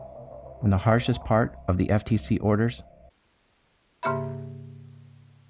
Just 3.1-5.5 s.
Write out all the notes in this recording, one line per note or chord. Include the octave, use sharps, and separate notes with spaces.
G#2 C#3 A#3 G4 E5 B5